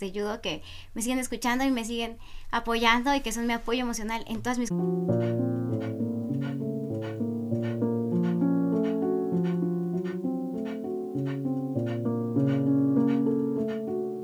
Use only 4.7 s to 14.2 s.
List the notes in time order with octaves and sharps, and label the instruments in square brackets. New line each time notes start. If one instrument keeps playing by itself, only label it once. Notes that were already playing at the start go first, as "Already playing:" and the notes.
Already playing: [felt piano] F3
F#4
A#2
C4
A2
A#3
C#3
A3
A2
A#3
A#2
A#3
F3
C#4
A3
F#4
F3
F4
F#3
C4
A3
F#4
C#3
C4
A#2
A#3
C#3
C#4
A#3
A4
A3
F#4